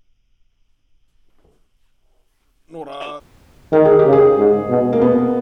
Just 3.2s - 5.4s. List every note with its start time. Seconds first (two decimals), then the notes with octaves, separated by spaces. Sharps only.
3.72 D#3 A#4
3.85 G#4
3.99 G4
4.05 C#3
4.13 G#4
4.38 G#2
4.69 B2
4.93 A#3
5.02 B2 B3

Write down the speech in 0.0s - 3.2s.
Några...